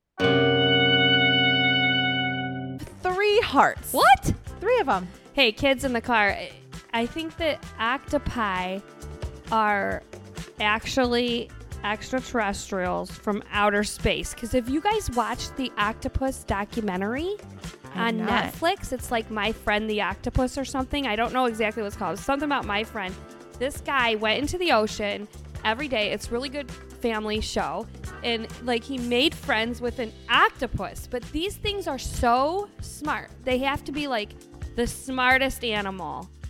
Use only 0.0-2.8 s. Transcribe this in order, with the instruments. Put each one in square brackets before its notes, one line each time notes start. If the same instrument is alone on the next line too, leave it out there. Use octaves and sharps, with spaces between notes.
[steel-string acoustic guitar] F#2 C3 [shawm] F#5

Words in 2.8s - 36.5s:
three hearts. What? Three of them. Hey, kids in the car. I think that octopi are actually extraterrestrials from outer space. Because if you guys watched the octopus documentary on not. Netflix, it's like My Friend the Octopus or something. I don't know exactly what it's called. It's something about my friend. This guy went into the ocean every day. It's really good family show. And like he made friends with an octopus. But these things are so smart. They have to be like the smartest animal